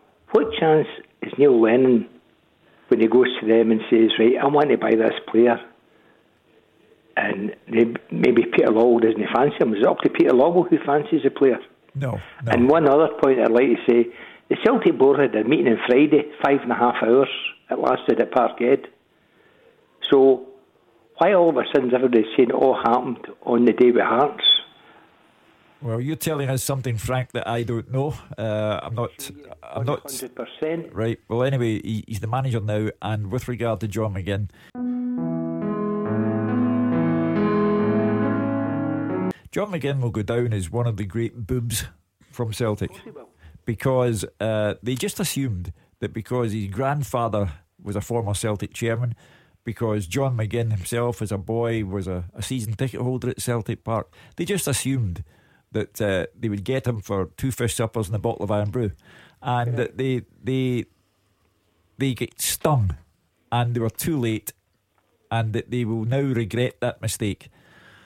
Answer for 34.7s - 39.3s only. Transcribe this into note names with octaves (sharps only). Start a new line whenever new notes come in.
B3
E3
G#3
A2
B3
E3
G#3
A2
C#4
D#3
F#3